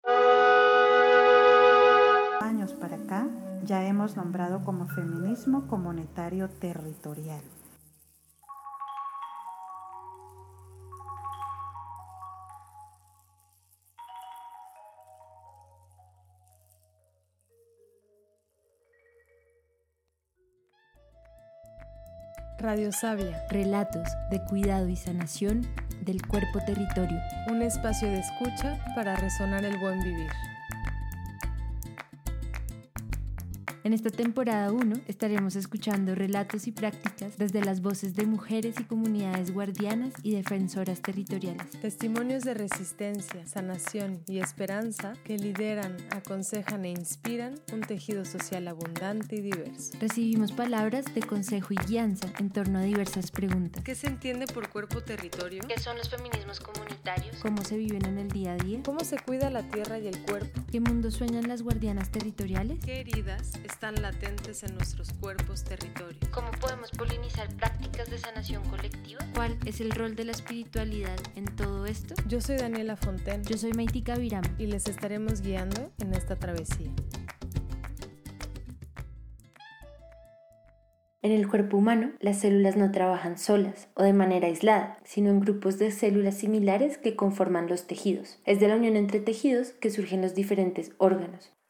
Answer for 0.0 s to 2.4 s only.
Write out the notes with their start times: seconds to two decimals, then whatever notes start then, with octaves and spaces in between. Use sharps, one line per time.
0.07 G#4 B4 F#5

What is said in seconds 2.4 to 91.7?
años para acá ya hemos nombrado como feminismo comunitario territorial. Radio Sabia. Relatos de cuidado y sanación del cuerpo territorio. Un espacio de escucha para resonar el buen vivir. En esta temporada 1 estaremos escuchando relatos y prácticas desde las voces de mujeres y comunidades guardianas y defensoras territoriales. Testimonios de resistencia, sanación y esperanza que lideran, aconsejan e inspiran un tejido social abundante y diverso. Recibimos palabras de consejo y guianza en torno a diversas preguntas. ¿Qué se entiende por cuerpo territorio? ¿Qué son los feminismos comunitarios? ¿Cómo se viven en el día a día? ¿Cómo se cuida la tierra y el cuerpo? ¿Qué mundo sueñan las guardianas territoriales? ¿Qué heridas están latentes en nuestros cuerpos territorios. ¿Cómo podemos polinizar prácticas de sanación colectiva? ¿Cuál es el rol de la espiritualidad en todo esto? Yo soy Daniela Fonten. Yo soy Maitika Viram. Y les estaremos guiando en esta travesía. En el cuerpo humano, las células no trabajan solas o de manera aislada, sino en grupos de células similares que conforman los tejidos. Es de la unión entre tejidos que surgen los diferentes órganos.